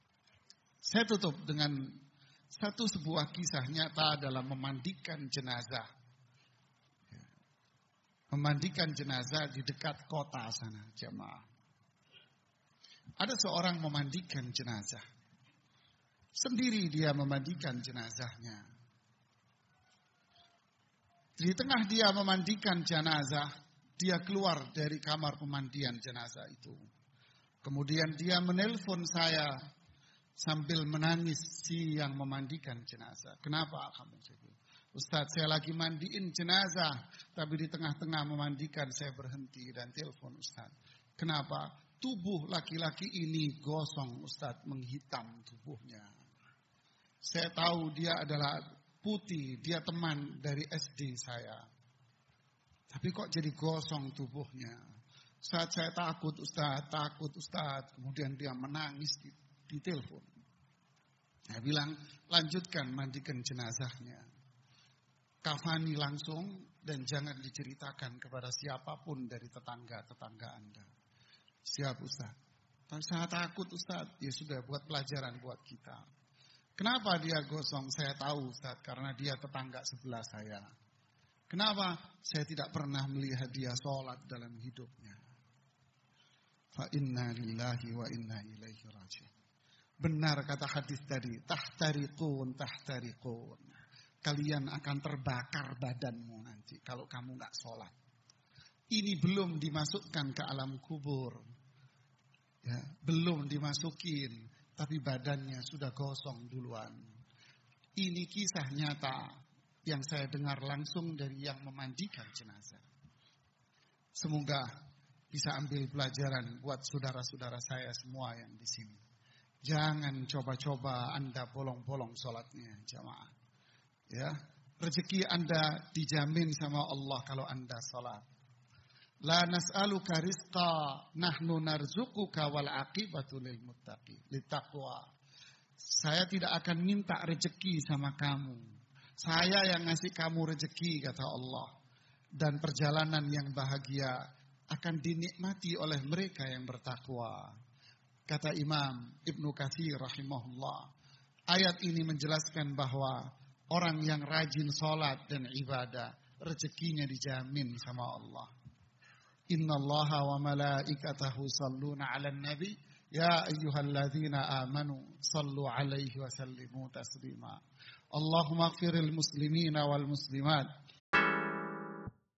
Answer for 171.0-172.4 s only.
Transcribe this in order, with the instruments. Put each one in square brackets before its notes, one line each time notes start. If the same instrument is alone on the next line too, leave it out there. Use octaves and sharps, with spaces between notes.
[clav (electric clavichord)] E3 G3 G#3 C#4 A4 E5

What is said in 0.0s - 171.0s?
Saya tutup dengan satu sebuah kisah nyata dalam memandikan jenazah. Memandikan jenazah di dekat kota sana, jemaah. Ada seorang memandikan jenazah. Sendiri dia memandikan jenazahnya. Di tengah dia memandikan jenazah, dia keluar dari kamar pemandian jenazah itu. Kemudian dia menelpon saya sambil menangis si yang memandikan jenazah. Kenapa kamu? Ustadz saya lagi mandiin jenazah, tapi di tengah-tengah memandikan saya berhenti dan telepon Ustadz. Kenapa? Tubuh laki-laki ini gosong Ustadz, menghitam tubuhnya. Saya tahu dia adalah putih, dia teman dari SD saya. Tapi kok jadi gosong tubuhnya. Saat saya takut Ustaz, takut Ustaz. Kemudian dia menangis di, di telepon. Saya bilang, lanjutkan mandikan jenazahnya. Kafani langsung dan jangan diceritakan kepada siapa pun dari tetangga-tetangga Anda. Siap Ustaz. Tapi saya takut Ustaz. Ya sudah buat pelajaran buat kita. Kenapa dia gosong? Saya tahu Ustaz. Karena dia tetangga sebelah saya. Kenapa? Saya tidak pernah melihat dia sholat dalam hidupnya. Fa inna lillahi wa inna ilaihi raji'un. Benar kata hadis tadi, tahtariqun tahtariqun. Kalian akan terbakar badanmu nanti kalau kamu nggak sholat. Ini belum dimasukkan ke alam kubur. Ya, belum dimasukin, tapi badannya sudah gosong duluan. Ini kisah nyata yang saya dengar langsung dari yang memandikan jenazah. Semoga bisa ambil pelajaran buat saudara-saudara saya semua yang di sini. Jangan coba-coba Anda bolong-bolong sholatnya jamaah. Ya, rezeki Anda dijamin sama Allah kalau Anda sholat. La nas'aluka rizqa nahnu narzukuka wal aqibatu lil muttaqi. Litaqwa. Saya tidak akan minta rezeki sama kamu. Saya yang ngasih kamu rezeki kata Allah. Dan perjalanan yang bahagia akan dinikmati oleh mereka yang bertakwa. Kata Imam Ibnu Katsir rahimahullah. Ayat ini menjelaskan bahwa orang yang rajin sholat dan ibadah rezekinya dijamin sama Allah. Inna Allah wa malaikatahu salluna ala nabi يا أيها الذين آمنوا صلوا عليه وسلموا تسليما. اللهم اغفر المسلمين والمسلمات